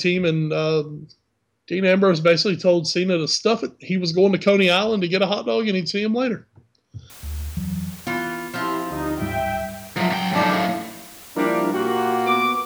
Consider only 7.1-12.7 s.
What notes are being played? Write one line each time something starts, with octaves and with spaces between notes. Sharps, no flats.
D2
F2 E3 F#3
E3 B3 F4
F3 C4 E4 F4 G4
D2 G3 D#4 D#5
D1 G#2 G3 E5 G5
F3 F#3 E5
C#2 F#3 G5
F#2 A2 F3 D4 D#4
E4 F5
F3 G3 A#3 D4 E4 A#4
A#2 A#3 F#4 G4
B3 D6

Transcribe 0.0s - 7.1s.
team and uh, Dean Ambrose basically told Cena to stuff it. He was going to Coney Island to get a hot dog and he'd see him later.